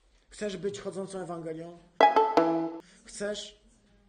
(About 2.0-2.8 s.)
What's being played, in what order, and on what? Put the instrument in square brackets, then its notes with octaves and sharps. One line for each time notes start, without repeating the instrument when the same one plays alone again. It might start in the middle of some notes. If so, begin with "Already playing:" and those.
[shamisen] E5 G#5
A4
E3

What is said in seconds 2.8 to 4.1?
Chcesz?